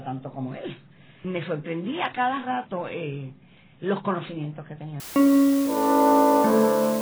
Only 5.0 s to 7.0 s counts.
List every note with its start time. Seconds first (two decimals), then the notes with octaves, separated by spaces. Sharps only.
5.16 C#4
5.67 A2 D4 B4
6.44 D3 A3 E4 C5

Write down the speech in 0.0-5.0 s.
tanto como él me sorprendía cada rato eh, los conocimientos que tenía